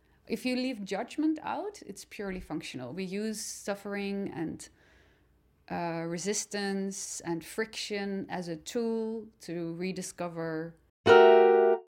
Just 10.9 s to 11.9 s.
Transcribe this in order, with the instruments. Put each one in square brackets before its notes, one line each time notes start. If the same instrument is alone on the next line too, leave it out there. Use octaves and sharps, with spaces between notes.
[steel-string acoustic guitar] A3 F#4 G4 A#4 E5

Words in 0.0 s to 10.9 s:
If you leave judgment out, it's purely functional. We use suffering and uh, resistance and friction as a tool to rediscover